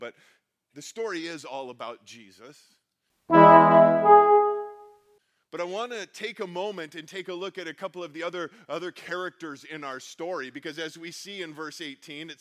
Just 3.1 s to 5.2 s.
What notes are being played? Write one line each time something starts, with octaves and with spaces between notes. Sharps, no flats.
E2 E3 G#3 E4
E4
G#4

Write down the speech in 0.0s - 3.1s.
But the story is all about Jesus.